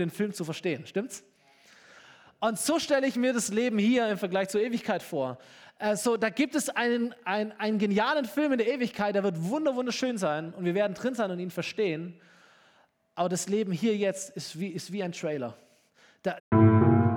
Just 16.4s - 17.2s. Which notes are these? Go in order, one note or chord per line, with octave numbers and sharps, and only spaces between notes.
A2
A#2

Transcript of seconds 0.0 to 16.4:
den Film zu verstehen. Stimmt's? Und so stelle ich mir das Leben hier im Vergleich zur Ewigkeit vor. Also, da gibt es einen, einen, einen genialen Film in der Ewigkeit, der wird wunderschön sein und wir werden drin sein und ihn verstehen. Aber das Leben hier jetzt ist wie, ist wie ein Trailer. Da,